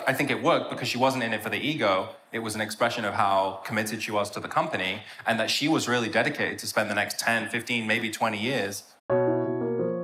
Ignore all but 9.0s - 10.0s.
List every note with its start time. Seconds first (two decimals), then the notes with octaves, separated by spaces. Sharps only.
9.10 B2 C#5
9.27 E4
9.45 B2
9.61 A#3
9.79 F3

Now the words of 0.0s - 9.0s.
I think it worked because she wasn't in it for the ego. It was an expression of how committed she was to the company and that she was really dedicated to spend the next 10, 15, maybe 20 years